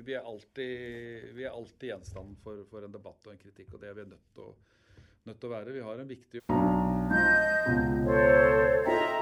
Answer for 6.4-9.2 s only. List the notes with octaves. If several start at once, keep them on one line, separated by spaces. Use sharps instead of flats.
B1 D4 A#5
F3 D#5 G6
C#2 B2
A4 C5 C#5
F4 A4 D#5 E5 G5 A#5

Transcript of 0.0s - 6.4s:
vi, er alltid, vi er alltid gjenstand for, for en debatt og en kritikk, og det er vi nødt til å nødt til å være. Vi har en viktig